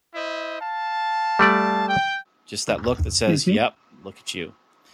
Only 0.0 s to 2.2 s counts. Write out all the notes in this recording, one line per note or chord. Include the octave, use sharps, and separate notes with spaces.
E4 C5 D#5
F5 A5
G3 A3 D5
G5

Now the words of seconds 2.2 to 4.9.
just that look that says, Mhm. "Yep, look at you."